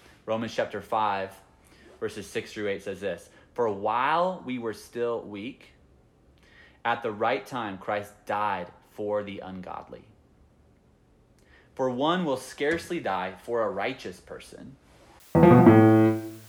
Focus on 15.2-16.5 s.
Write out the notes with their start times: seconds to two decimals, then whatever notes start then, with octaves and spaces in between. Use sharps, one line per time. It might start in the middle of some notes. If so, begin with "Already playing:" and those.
15.35 E2
15.43 F3
15.51 B2
15.58 F3
15.66 A2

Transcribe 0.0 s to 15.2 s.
Romans chapter 5 verses 6 through 8 says this, "For while we were still weak, at the right time Christ died for the ungodly." For one will scarcely die for a righteous person,